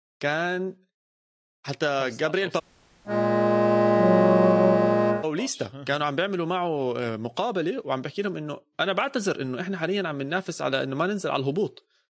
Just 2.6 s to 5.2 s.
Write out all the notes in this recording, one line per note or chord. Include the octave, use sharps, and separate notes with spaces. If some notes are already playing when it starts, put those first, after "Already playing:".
A#2 G#3
F#3